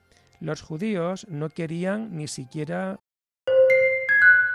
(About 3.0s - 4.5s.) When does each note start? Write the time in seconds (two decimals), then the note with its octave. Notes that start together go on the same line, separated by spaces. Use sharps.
3.47 C5
3.70 C7
4.09 G#6
4.22 F#6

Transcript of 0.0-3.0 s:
Los judíos no querían ni siquiera